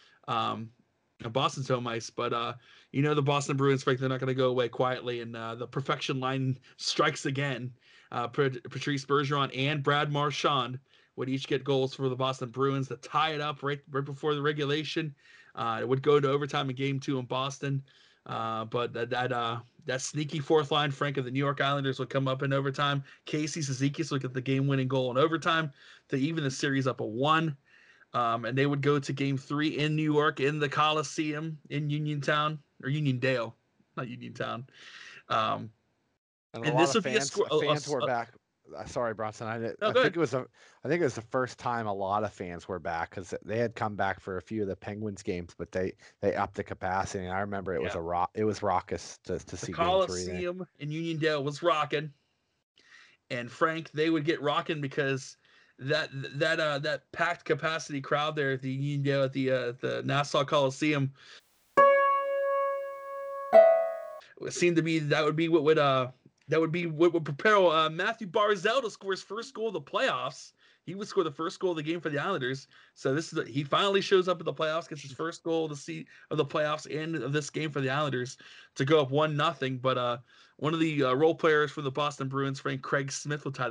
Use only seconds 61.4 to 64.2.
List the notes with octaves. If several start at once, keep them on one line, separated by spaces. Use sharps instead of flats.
C#5
D#5 E5 F#5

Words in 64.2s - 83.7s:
seemed to be that would be what would uh that would be what would prepare uh, Matthew Barzal to score his first goal of the playoffs. he would score the first goal of the game for the Islanders. So this is a, he finally shows up in the playoffs, gets his first goal of the seat of the playoffs and of this game for the Islanders to go up one nothing. But uh, one of the uh, role players for the Boston Bruins, Frank Craig Smith, will tie